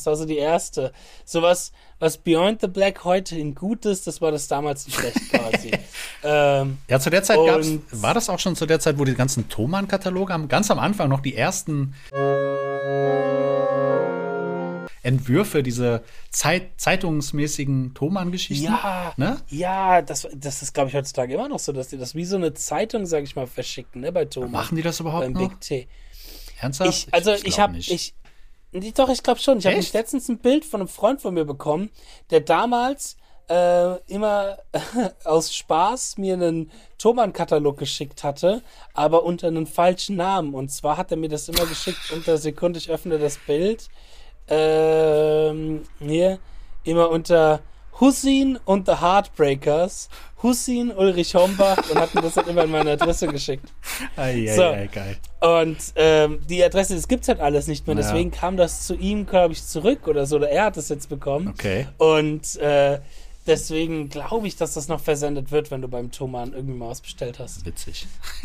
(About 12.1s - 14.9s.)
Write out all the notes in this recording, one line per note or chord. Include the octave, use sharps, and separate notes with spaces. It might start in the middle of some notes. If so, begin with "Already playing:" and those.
C#3 C#5
C#3
C#3
C#3
C4
C#3
C4
C#3
F3 A#4
C#3
F3
C4